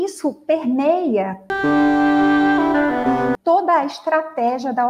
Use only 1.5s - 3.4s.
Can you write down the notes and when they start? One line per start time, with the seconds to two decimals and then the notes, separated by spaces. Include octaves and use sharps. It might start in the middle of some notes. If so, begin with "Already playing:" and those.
Already playing: G4
1.64 D3
2.58 E4
2.74 D4
2.90 B3
3.05 C3 B3